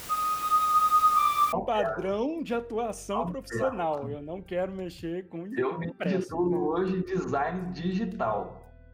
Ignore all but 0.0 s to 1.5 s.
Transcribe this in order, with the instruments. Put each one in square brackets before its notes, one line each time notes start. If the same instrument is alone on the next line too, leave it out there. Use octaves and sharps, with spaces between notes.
[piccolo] D#6
D6